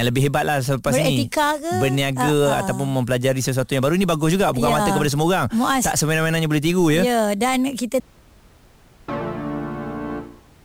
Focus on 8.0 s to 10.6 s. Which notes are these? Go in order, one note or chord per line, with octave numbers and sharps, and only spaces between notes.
A#1 A#2 D3 A3